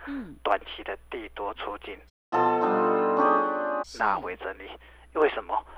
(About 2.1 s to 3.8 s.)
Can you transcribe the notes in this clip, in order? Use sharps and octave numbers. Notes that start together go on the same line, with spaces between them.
B2 F3 F4 A4
G3 D4 D#4 F4
C#4 D4 G4 G#4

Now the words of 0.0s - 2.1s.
嗯，短期的利多出尽，